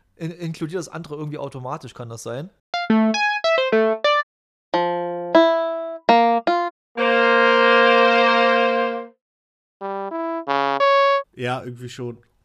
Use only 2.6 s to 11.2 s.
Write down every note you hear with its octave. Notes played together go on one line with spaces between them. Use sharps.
F5
A3
G#5
E5
C5
A3
D5
F3
E4
A#3
F4
A#3 C5
G3
E4
C#3
C#5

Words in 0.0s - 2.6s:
in, inkludiert das andere irgendwie automatisch, kann das sein?